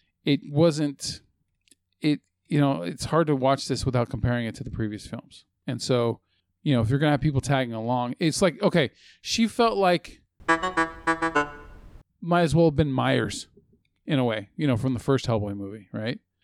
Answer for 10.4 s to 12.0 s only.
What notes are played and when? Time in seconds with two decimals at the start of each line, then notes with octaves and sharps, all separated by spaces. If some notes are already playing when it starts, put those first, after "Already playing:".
10.49 E3
10.63 F#3
10.77 E3
11.07 E3
11.22 E3
11.35 D3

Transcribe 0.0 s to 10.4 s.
it wasn't, it, you know, it's hard to watch this without comparing it to the previous films. And so, you know, if you're going to have people tagging along, it's like, okay, she felt like